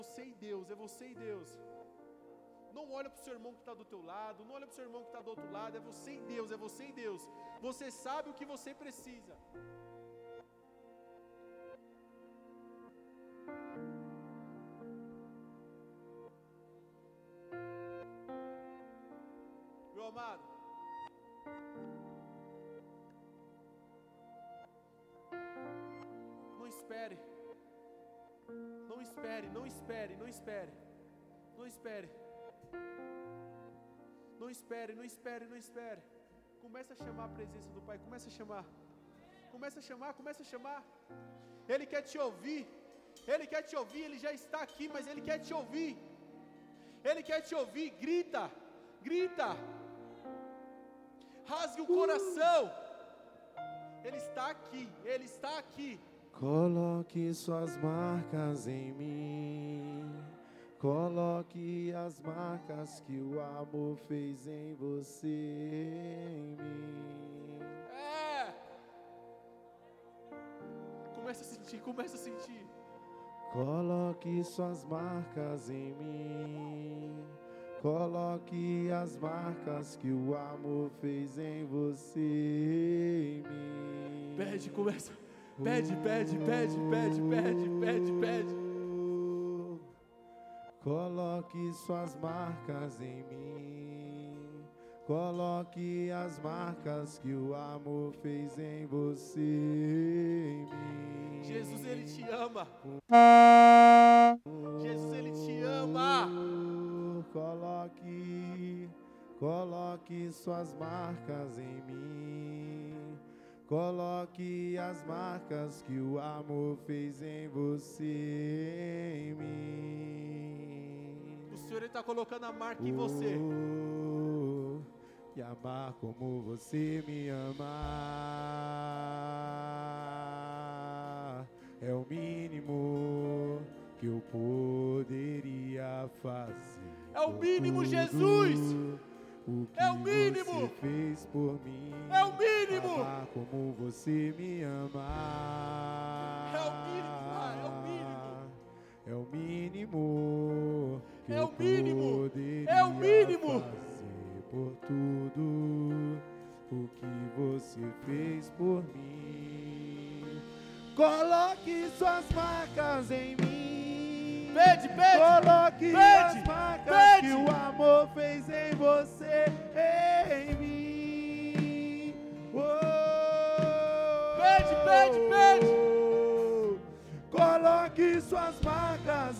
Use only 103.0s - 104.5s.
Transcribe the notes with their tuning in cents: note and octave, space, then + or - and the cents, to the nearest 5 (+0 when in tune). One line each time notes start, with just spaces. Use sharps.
A#3 +20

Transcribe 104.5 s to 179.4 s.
Jesus, Ele te ama. Coloque, coloque suas marcas em mim. Coloque as marcas que o amor fez em você, em mim. O Senhor está colocando a marca em você. Oh, E amar como você me ama é o mínimo que eu poderia fazer. É o mínimo, Jesus. O que É o mínimo. Você fez por mim. É o mínimo. Amar como você me ama. É o mínimo, Pai, é o mínimo. É o mínimo. que É o mínimo. É o mínimo. Fazer por tudo o que você fez por mim. Coloque suas marcas em mim. Pede, pede. Coloque Pede, as marcas pede. que o amor fez em você, em mim. Oh, Pede, pede, pede. Coloque suas marcas